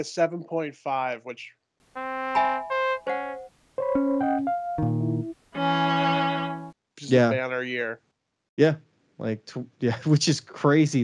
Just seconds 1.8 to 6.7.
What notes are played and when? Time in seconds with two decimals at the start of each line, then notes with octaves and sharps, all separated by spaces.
1.96 C4
2.35 E5 G#5 B5
2.70 C5
3.07 C#4 C5 F#5
3.78 C5 C#5 B5
3.95 C#4
4.21 D#5 F#5 G5
4.47 F5
4.78 A#2 D#3
5.01 E4
5.56 E3 C#4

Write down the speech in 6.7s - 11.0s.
is Yeah. a banner year. Yeah, like tw- yeah, which is crazy